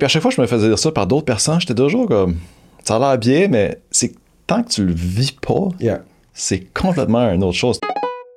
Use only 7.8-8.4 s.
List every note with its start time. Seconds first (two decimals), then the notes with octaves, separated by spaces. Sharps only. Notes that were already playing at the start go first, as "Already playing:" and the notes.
7.83 G#4
7.89 F#5
7.96 G#5
8.03 B4